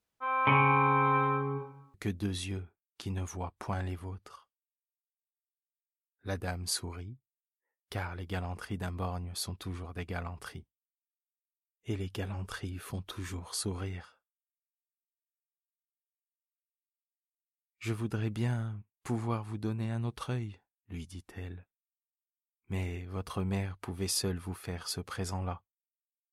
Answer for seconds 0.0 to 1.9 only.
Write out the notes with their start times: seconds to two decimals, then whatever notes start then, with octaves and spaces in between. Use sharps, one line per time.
0.22 C4
0.47 C#3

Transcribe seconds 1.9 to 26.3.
que deux yeux qui ne voient point les vôtres. La dame sourit, car les galanteries d'un borgne sont toujours des galanteries, et les galanteries font toujours sourire. Je voudrais bien pouvoir vous donner un autre œil, lui dit-elle, mais votre mère pouvait seule vous faire ce présent-là.